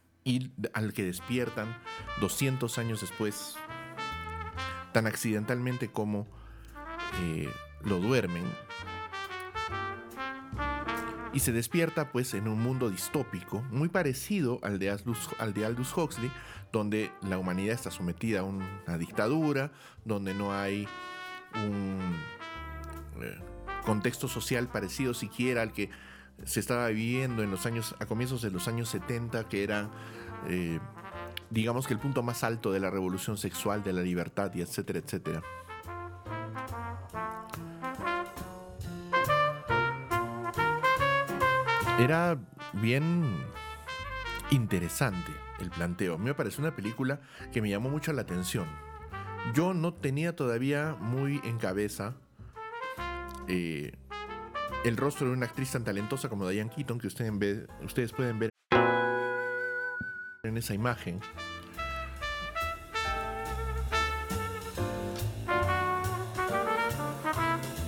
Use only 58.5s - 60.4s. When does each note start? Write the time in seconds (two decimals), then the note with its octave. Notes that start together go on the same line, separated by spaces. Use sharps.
58.72 A#2 C4 F#4 B4 D#5 G#5 F#6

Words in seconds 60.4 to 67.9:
en esa imagen.